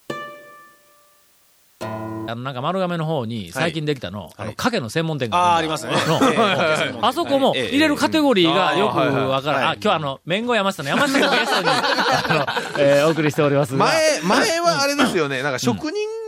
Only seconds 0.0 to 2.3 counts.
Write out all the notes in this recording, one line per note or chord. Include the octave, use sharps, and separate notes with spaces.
D5
F#2 A2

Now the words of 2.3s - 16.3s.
あの、なんか丸亀の方に最近できたの、あの、かけの専門店がああ、ありますね。の あそこも入れるカテゴリーがよくわかる。あ、今日あの、麺後山下の山下のゲストに、 あの、えーお送りしておりますが。前、前はあれですよね、なんか職人